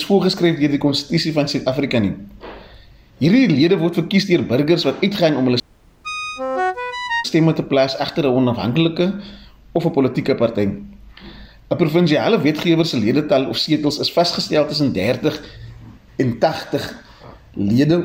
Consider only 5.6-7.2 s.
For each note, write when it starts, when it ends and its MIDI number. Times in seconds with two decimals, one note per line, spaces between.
6.06 6.38 87
6.39 6.56 60
6.56 6.69 66
6.76 6.90 71
6.92 7.07 83
7.09 7.20 82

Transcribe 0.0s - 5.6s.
voorgeskryf deur die konstitusie van Suid-Afrika nie. Hierdie lede word verkies deur burgers wat uitgaan om hulle